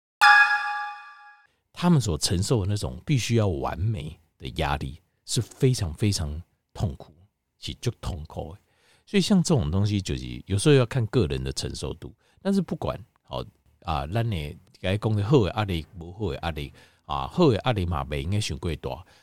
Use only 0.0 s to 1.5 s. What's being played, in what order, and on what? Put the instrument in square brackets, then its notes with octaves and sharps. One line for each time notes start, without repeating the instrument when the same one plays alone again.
[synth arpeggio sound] G#5 D6 F6 G#6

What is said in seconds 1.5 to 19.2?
他们所承受的那种必须要完美的压力是非常非常痛苦，其实就痛苦。所以像这种东西，就是有时候要看个人的承受度，但是不管好啊，那你该讲的好的压力，不好的压力。啊，后阿里马贝应该选贵多，